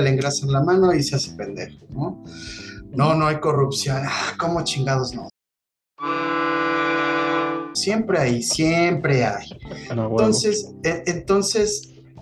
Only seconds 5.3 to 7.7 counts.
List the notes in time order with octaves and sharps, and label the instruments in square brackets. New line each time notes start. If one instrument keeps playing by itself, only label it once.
[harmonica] D3 E3 D6